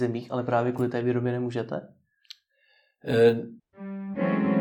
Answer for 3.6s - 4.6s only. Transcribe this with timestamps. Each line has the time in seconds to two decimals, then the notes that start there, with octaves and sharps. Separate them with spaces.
3.77 G3
4.15 E3 F#3 G#3 A3 C4 C#4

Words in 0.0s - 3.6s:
zemích, ale právě kvůli té výrobě nemůžete? E,